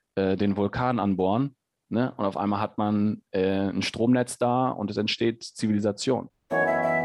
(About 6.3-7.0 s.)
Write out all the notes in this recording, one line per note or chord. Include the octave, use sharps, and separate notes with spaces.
F#2 E3 B3 D#4 C#5
E5
E5